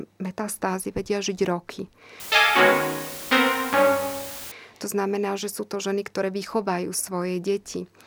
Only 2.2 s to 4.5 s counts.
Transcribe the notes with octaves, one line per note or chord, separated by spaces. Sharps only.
A4 D#5 F5 G#5 D6
D#3 G#3 B3 C#4 F#4
B3 C4 A#4
G2 C#4